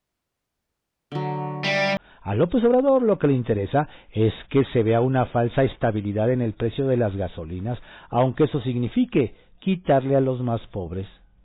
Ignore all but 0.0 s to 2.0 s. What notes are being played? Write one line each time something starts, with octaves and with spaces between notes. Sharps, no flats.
D3 F#3
G3 E5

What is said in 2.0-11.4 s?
A López Obrador lo que le interesa es que se vea una falsa estabilidad en el precio de las gasolinas, aunque eso signifique quitarle a los más pobres,